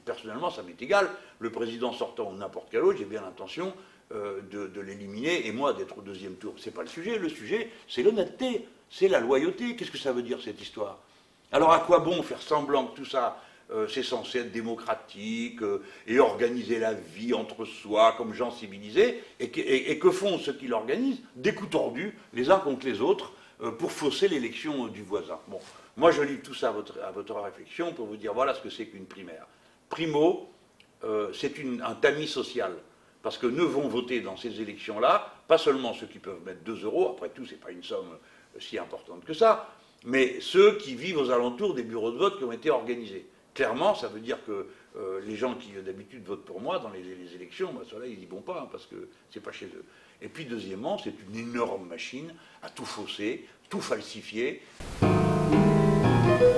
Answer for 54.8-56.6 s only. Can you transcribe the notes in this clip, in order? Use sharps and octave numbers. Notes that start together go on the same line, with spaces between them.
G#2 D#3 F#3 A3 D#4 F4
D#3 G3 G#3 A#3 E4
F2 A#2 D#3 F#3 C4 G#5
F4 C#5 D#5
B4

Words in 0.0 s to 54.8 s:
Personnellement, ça m'est égal. Le président sortant ou n'importe quel autre, j'ai bien l'intention euh, de, l'éliminer et moi d'être au deuxième tour. Ce n'est pas le sujet. Le sujet, c'est l'honnêteté, c'est la loyauté. Qu'est-ce que ça veut dire cette histoire? Alors à quoi bon faire semblant que tout ça, euh, c'est censé être démocratique euh, et organiser la vie entre soi comme gens civilisés et que, et que font ceux qui l'organisent? Des coups tordus, les uns contre les autres, pour fausser l'élection du voisin. Bon. Moi, je lis tout ça à votre, réflexion pour vous dire voilà ce que c'est qu'une primaire. Primo, euh, c'est un tamis social. Parce que ne vont voter dans ces élections-là, pas seulement ceux qui peuvent mettre 2 euros, après tout, ce n'est pas une somme si importante que ça, mais ceux qui vivent aux alentours des bureaux de vote qui ont été organisés. Clairement, ça veut dire que euh, les gens qui d'habitude votent pour moi dans les, élections, bah, ceux-là, ils n'y vont pas, hein, parce que c'est pas chez eux. Et puis deuxièmement, c'est une énorme machine à tout fausser, tout falsifier